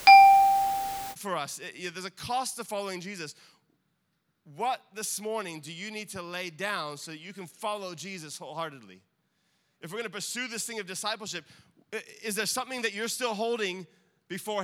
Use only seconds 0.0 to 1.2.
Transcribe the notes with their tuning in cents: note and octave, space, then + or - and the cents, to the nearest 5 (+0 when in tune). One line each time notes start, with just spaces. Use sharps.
G5 +0